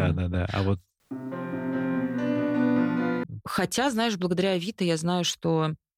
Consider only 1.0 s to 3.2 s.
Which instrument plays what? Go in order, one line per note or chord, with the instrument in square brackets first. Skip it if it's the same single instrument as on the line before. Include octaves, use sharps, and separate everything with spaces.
[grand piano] C3
F3 C4
C3
F3 C4
B2
B3 D4
B2
B3 D4
F3
B3 F4